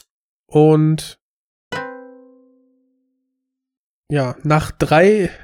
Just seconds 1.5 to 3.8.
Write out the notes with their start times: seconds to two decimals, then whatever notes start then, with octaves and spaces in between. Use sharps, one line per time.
1.72 C4 B4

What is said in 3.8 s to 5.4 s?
ja, nach drei